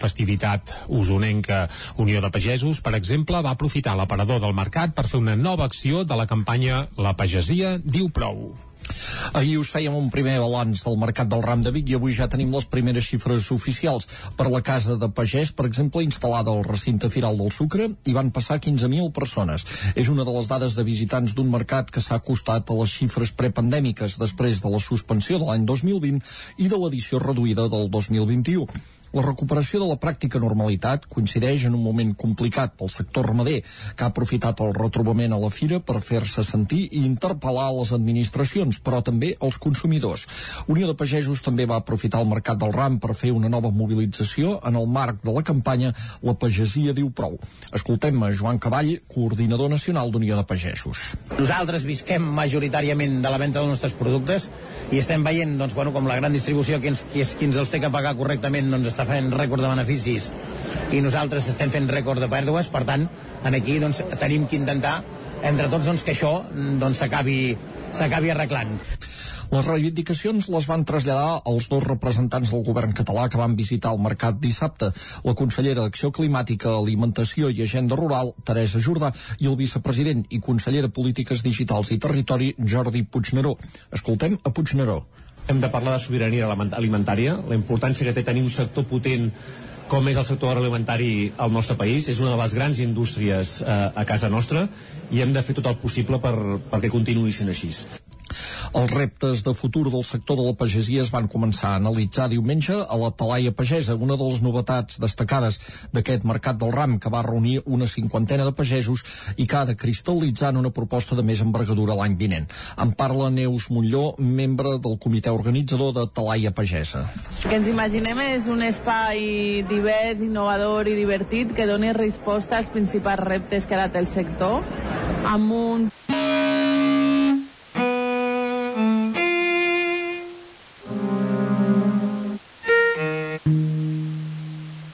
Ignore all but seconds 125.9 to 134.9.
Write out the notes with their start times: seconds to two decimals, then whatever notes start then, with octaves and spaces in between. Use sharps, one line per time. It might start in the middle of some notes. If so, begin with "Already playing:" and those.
126.10 C#4 D#5
127.74 B3
128.75 A3
129.14 F4
130.85 C3 G3 G#3
132.65 A#4
132.98 D#3
133.46 D#3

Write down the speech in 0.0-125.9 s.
festivitat usonenca. Unió de Pagesos, per exemple, va aprofitar l'aparador del mercat per fer una nova acció de la campanya La pagesia diu prou. Ahir us fèiem un primer balanç del mercat del ram de Vic i avui ja tenim les primeres xifres oficials. Per la casa de pagès, per exemple, instal·lada al recinte firal del Sucre, hi van passar 15.000 persones. És una de les dades de visitants d'un mercat que s'ha acostat a les xifres prepandèmiques després de la suspensió de l'any 2020 i de l'edició reduïda del 2021. La recuperació de la pràctica normalitat coincideix en un moment complicat pel sector ramader, que ha aprofitat el retrobament a la fira per fer-se sentir i interpel·lar les administracions, però també els consumidors. Unió de Pagesos també va aprofitar el mercat del ram per fer una nova mobilització en el marc de la campanya La pagesia diu prou. Escoltem a Joan Cavall, coordinador nacional d'Unió de Pagesos. Nosaltres visquem majoritàriament de la venda dels nostres productes i estem veient doncs, bueno, com la gran distribució qui ens, qui, qui ens els té que pagar correctament doncs, està està fent rècord de beneficis i nosaltres estem fent rècord de pèrdues, per tant, en aquí doncs, tenim que intentar entre tots doncs, que això doncs, s'acabi s'acabi arreglant. Les reivindicacions les van traslladar els dos representants del govern català que van visitar el mercat dissabte, la consellera d'Acció Climàtica, Alimentació i Agenda Rural, Teresa Jordà, i el vicepresident i conseller de Polítiques Digitals i Territori, Jordi Puigneró. Escoltem a Puigneró hem de parlar de sobirania alimentària, la importància que té tenir un sector potent com és el sector agroalimentari al nostre país, és una de les grans indústries eh, a casa nostra i hem de fer tot el possible per, perquè continuï sent així. Els reptes de futur del sector de la pagesia es van començar a analitzar diumenge a la Talaia Pagesa, una de les novetats destacades d'aquest mercat del ram que va reunir una cinquantena de pagesos i que ha de cristal·litzar en una proposta de més envergadura l'any vinent. En parla Neus Montlló, membre del comitè organitzador de Talaia Pagesa. El que ens imaginem és un espai divers, innovador i divertit que doni resposta als principals reptes que ara té el sector amb un